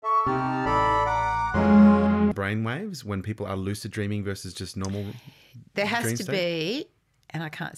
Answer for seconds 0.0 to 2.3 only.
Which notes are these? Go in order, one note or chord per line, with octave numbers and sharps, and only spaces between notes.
A4 E5 C#6
C3 D#4 G4 A5 F6
A1 A4 D5 B5
F#5 A#5 D6
F2 E3 F#3 G#3 C#4 F4 C6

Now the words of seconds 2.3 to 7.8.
brain waves when people are lucid dreaming versus just normal? there has dream to state? be, and I can't